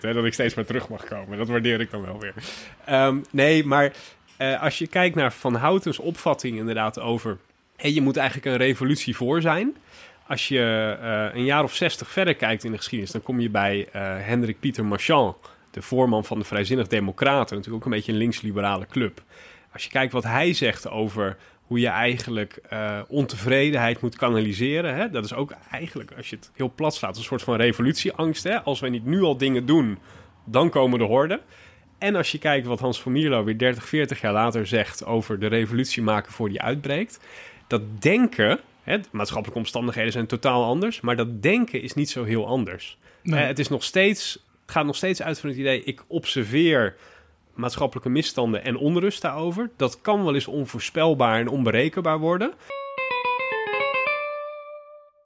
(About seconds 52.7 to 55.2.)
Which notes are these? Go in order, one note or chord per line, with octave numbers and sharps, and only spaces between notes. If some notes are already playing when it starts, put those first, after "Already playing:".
Already playing: C#5
C5
B4
B4
C5
A4
G#4
C5
C#5
C5
D5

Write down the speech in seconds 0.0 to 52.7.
Hè, dat ik steeds maar terug mag komen. Dat waardeer ik dan wel weer. Ehm, nee, maar uh, als je kijkt naar Van Houtens opvatting inderdaad over... Hey, je moet eigenlijk een revolutie voor zijn als je uh, een jaar of zestig verder kijkt in de geschiedenis, dan kom je bij uh, Hendrik Pieter Marchand, de voorman van de Vrijzinnig Democraten, natuurlijk ook een beetje een links-liberale club. Als je kijkt wat hij zegt over hoe je eigenlijk uh, ontevredenheid moet kanaliseren, hè, dat is ook eigenlijk, als je het heel plat slaat, een soort van revolutieangst. Hè? Als wij niet nu al dingen doen, dan komen de horden. En als je kijkt wat Hans van Mierlo weer 30, 40 jaar later zegt over de revolutie maken voor die uitbreekt, dat denken Hè, maatschappelijke omstandigheden zijn totaal anders, maar dat denken is niet zo heel anders. Nee. het is nog steeds, gaat nog steeds uit van het idee: ik observeer maatschappelijke misstanden en onrust daarover. Dat kan wel eens onvoorspelbaar en onberekenbaar worden.